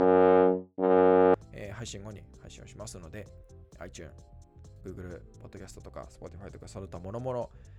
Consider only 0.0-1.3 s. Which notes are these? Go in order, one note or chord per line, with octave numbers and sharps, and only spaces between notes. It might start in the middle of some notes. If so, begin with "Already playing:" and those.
Already playing: F#2
F#2